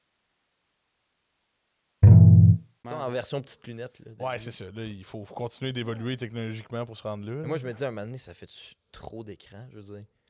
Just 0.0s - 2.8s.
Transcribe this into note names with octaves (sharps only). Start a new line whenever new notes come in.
G2 A#2 E3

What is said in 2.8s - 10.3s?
Mettons en version petite lunette. Là, Ouais, c'est ça. Là, il faut, continuer d'évoluer technologiquement pour se rendre là. Mais Moi, je me dis, un moment donné, ça fait trop d'écran, je veux dire?